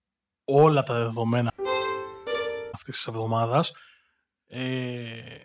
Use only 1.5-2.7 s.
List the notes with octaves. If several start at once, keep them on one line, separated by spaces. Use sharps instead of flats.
G4
A4 C5
A#4 D5